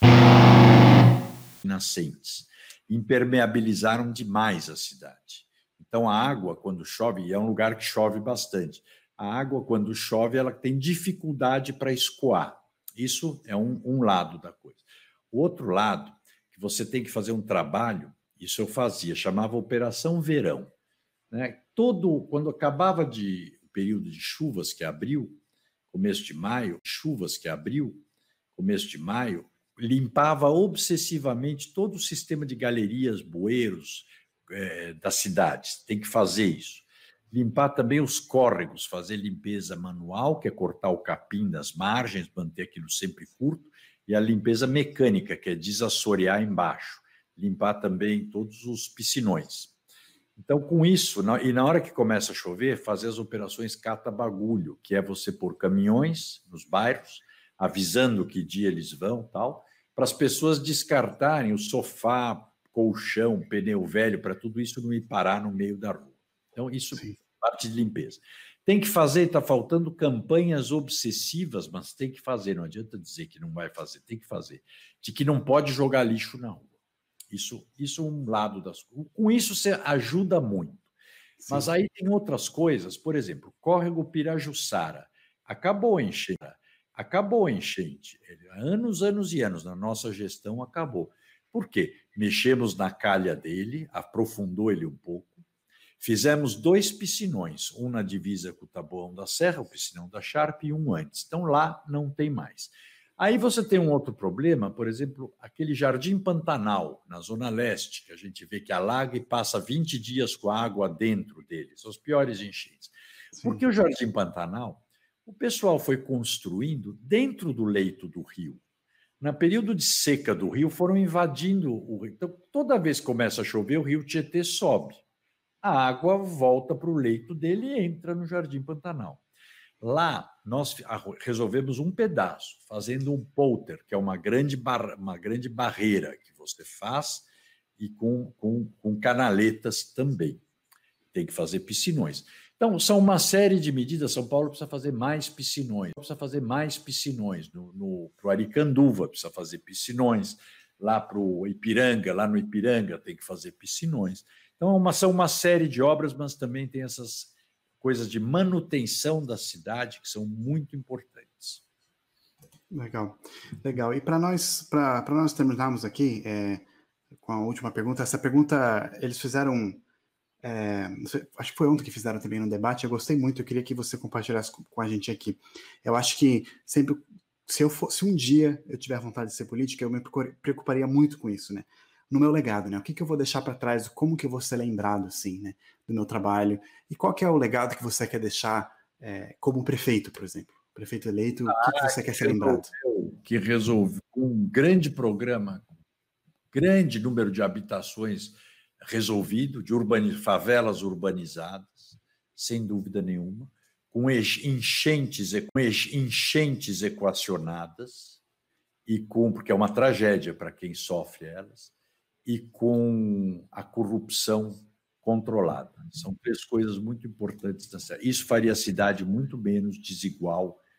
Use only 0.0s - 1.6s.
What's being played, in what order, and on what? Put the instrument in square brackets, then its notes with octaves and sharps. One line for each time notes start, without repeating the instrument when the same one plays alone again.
[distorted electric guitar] B2 F3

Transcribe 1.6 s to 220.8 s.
nascentes. Impermeabilizaram demais a cidade. Então, a água, quando chove, e é um lugar que chove bastante, a água, quando chove, ela tem dificuldade para escoar. Isso é um, um lado da coisa. O outro lado, que você tem que fazer um trabalho, isso eu fazia, chamava Operação Verão. Né? todo, quando acabava de o período de chuvas que abriu, começo de maio, chuvas que abriu, começo de maio, limpava obsessivamente todo o sistema de galerias, bueiros é, das cidades. Tem que fazer isso. Limpar também os córregos, fazer limpeza manual, que é cortar o capim das margens, manter aquilo sempre curto, e a limpeza mecânica, que é desassorear embaixo. Limpar também todos os piscinões. Então, com isso, na, e na hora que começa a chover, fazer as operações cata-bagulho, que é você pôr caminhões nos bairros, avisando que dia eles vão tal, para as pessoas descartarem o sofá, colchão, pneu velho, para tudo isso não ir parar no meio da rua. Então, isso Sim. parte de limpeza. Tem que fazer, está faltando campanhas obsessivas, mas tem que fazer, não adianta dizer que não vai fazer, tem que fazer. De que não pode jogar lixo na rua. Isso, isso é um lado das coisas. Com isso você ajuda muito. Sim. Mas aí tem outras coisas, por exemplo, córrego Pirajussara. Acabou a enchente. Acabou a enchente. Anos, anos e anos, na nossa gestão acabou. Por quê? Mexemos na calha dele, aprofundou ele um pouco. Fizemos dois piscinões, um na divisa com o Taboão da Serra, o piscinão da Sharp, e um antes. Então lá não tem mais. Aí você tem um outro problema, por exemplo, aquele Jardim Pantanal, na Zona Leste, que a gente vê que alaga e passa 20 dias com a água dentro dele, são os piores enchentes. Sim. Porque o Jardim Pantanal, o pessoal foi construindo dentro do leito do rio. Na período de seca do rio, foram invadindo o rio. Então, toda vez que começa a chover, o rio Tietê sobe. A água volta para o leito dele e entra no Jardim Pantanal. Lá, nós resolvemos um pedaço, fazendo um polter, que é uma grande, uma grande barreira que você faz e com, com, com canaletas também. tem que fazer piscinões. Então, são uma série de medidas. São Paulo precisa fazer mais piscinões, precisa fazer mais piscinões. No, no, para o Aricanduva, precisa fazer piscinões. Lá para o Ipiranga, lá no Ipiranga, tem que fazer piscinões. Então, uma, são uma série de obras, mas também tem essas coisas de manutenção da cidade que são muito importantes. Legal, legal. E para nós, para nós terminarmos aqui é, com a última pergunta, essa pergunta eles fizeram é, acho que foi ontem que fizeram também no debate, eu gostei muito, eu queria que você compartilhasse com a gente aqui. Eu acho que sempre, se eu fosse um dia eu tiver vontade de ser política, eu me preocuparia muito com isso, né? No meu legado, né? O que, que eu vou deixar para trás, como que eu vou ser lembrado, assim, né? Do meu trabalho, e qual que é o legado que você quer deixar é, como prefeito, por exemplo? Prefeito eleito, ah, o que, que você que quer ser lembrado? Que resolveu um grande programa, grande número de habitações resolvido, de urbani favelas urbanizadas, sem dúvida nenhuma, com enchentes, com enchentes equacionadas, e com, porque é uma tragédia para quem sofre elas, e com a corrupção controlada. São três coisas muito importantes. Isso faria a cidade muito menos desigual